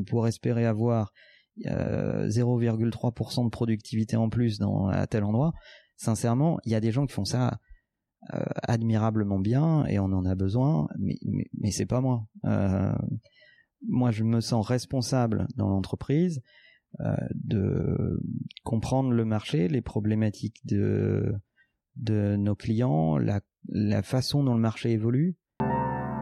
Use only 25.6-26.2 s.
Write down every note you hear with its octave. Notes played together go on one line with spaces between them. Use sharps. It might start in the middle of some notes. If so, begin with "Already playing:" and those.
Already playing: D2 C3 G3 A5
A#5